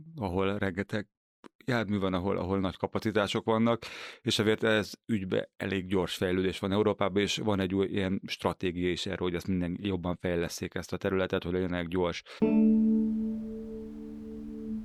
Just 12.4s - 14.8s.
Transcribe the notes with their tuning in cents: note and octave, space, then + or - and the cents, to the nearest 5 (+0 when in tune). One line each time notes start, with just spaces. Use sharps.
A3 +0 D4 +0 A4 +15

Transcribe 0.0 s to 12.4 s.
ahol rengeteg jármű van, ahol, ahol nagy kapacitások vannak, és ezért ez ügybe elég gyors fejlődés van Európában, és van egy új ilyen stratégia is erről, hogy ezt minden jobban fejleszék ezt a területet, hogy legyenek gyors,